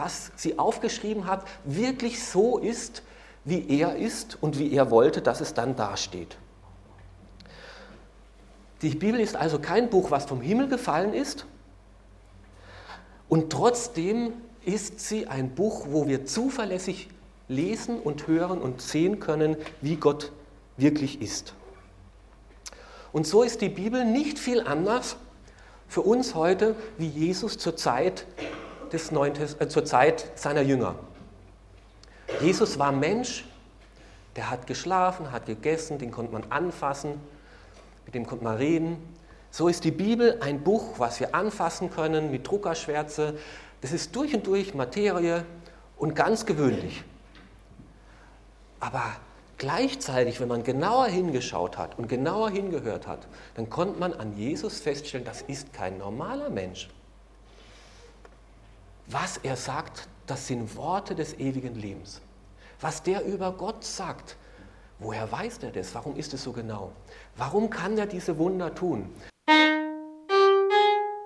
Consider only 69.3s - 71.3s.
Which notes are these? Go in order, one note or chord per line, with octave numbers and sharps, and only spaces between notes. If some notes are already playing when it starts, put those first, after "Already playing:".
D#4
G4
G#4